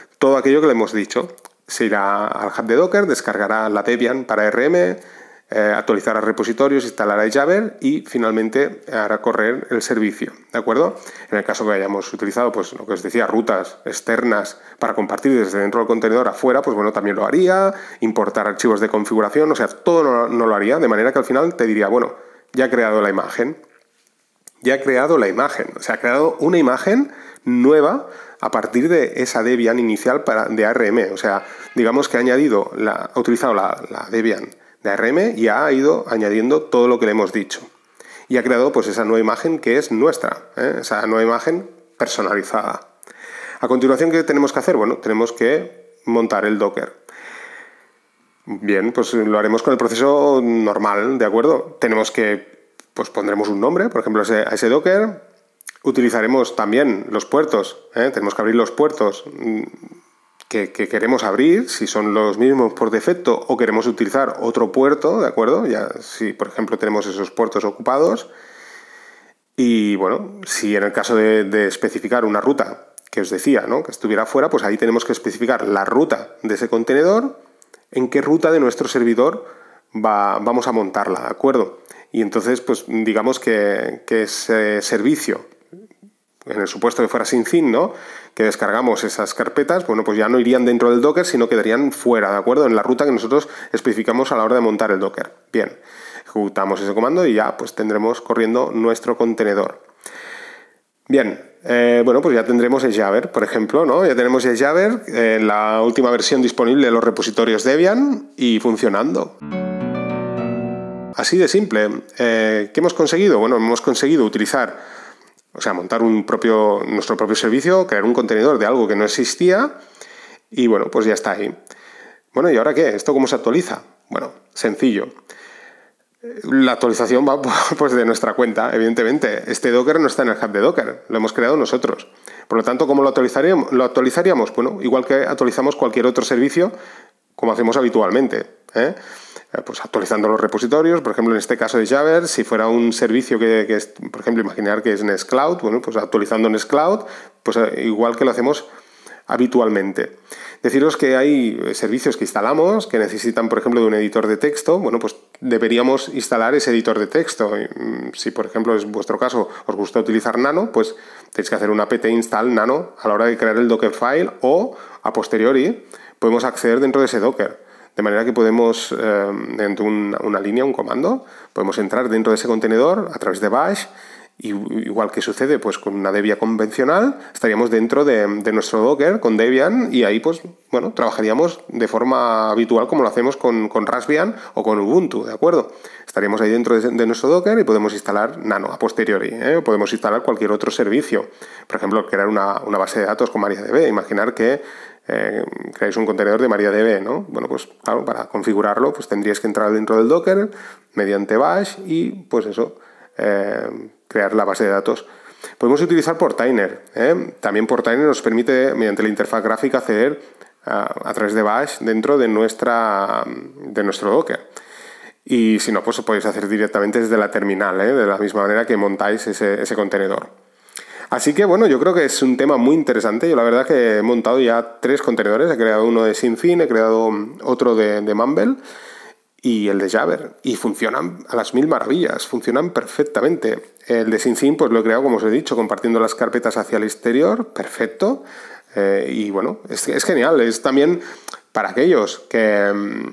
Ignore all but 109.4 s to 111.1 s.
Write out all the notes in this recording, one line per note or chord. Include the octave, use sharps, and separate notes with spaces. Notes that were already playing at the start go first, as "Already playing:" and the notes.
Already playing: D2
F#3 C#5
B2
D5
E2
A#2 E5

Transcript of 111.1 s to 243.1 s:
Así de simple. Eh, ¿Qué hemos conseguido? Bueno, hemos conseguido utilizar o sea, montar un propio, nuestro propio servicio, crear un contenedor de algo que no existía y bueno, pues ya está ahí. Bueno, ¿y ahora qué? ¿Esto cómo se actualiza? Bueno, sencillo. La actualización va pues de nuestra cuenta, evidentemente. Este Docker no está en el hub de Docker, lo hemos creado nosotros. Por lo tanto, ¿cómo lo actualizaríamos? Lo actualizaríamos, bueno, igual que actualizamos cualquier otro servicio, como hacemos habitualmente. ¿eh? Eh, pues actualizando los repositorios, por ejemplo, en este caso de Java, si fuera un servicio que, es, por ejemplo, imaginar que es Nextcloud, bueno, pues actualizando Nextcloud, pues eh, igual que lo hacemos habitualmente. Deciros que hay servicios que instalamos que necesitan, por ejemplo, de un editor de texto. Bueno, pues deberíamos instalar ese editor de texto. Mm, si, por ejemplo, es vuestro caso, os gusta utilizar Nano, pues tenéis que hacer una apt install Nano a la hora de crear el Dockerfile o, a posteriori, podemos acceder dentro de ese Docker. De manera que podemos, eh, dentro de una, línea, un comando, podemos entrar dentro de ese contenedor a través de bash igual que sucede pues con una Debian convencional, estaríamos dentro de, nuestro Docker con Debian y ahí pues bueno, trabajaríamos de forma habitual como lo hacemos con, con Raspbian o con Ubuntu, ¿de acuerdo? Estaríamos ahí dentro de, nuestro Docker y podemos instalar Nano a posteriori, ¿eh? podemos instalar cualquier otro servicio. Por ejemplo, crear una, una base de datos con MariaDB. Imaginar que eh, creáis un contenedor de MariaDB, ¿no? Bueno, pues claro, para configurarlo, pues tendríais que entrar dentro del Docker mediante bash y, pues eso, eh, crear la base de datos. Podemos utilizar Portainer. ¿eh? También Portainer nos permite, mediante la interfaz gráfica, acceder a, través de bash dentro de, nuestra, de nuestro Docker. Y si no, pues lo podéis hacer directamente desde la terminal, ¿eh? de la misma manera que montáis ese, ese contenedor. Así que bueno, yo creo que es un tema muy interesante. Yo la verdad que he montado ya tres contenedores. He creado uno de Sinfin, he creado otro de, Mumble y el de Jabber. Y funcionan a las mil maravillas, funcionan perfectamente. El de Sinfin pues lo he creado, como os he dicho, compartiendo las carpetas hacia el exterior, perfecto. Eh, y bueno, es, es, genial. Es también para aquellos que,